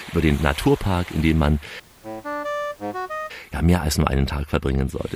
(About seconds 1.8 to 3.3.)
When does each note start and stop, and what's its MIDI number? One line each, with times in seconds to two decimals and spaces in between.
2.04 2.19 45
2.25 2.42 62
2.45 2.71 74
2.80 2.91 44
2.94 3.05 66
3.10 3.26 75